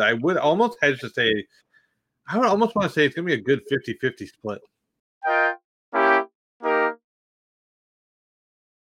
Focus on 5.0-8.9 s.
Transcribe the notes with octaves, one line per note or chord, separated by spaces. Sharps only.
F4 A#4 D#5 G5
A#3 C#4 E4 G4
A#3 D#4 G4 A#4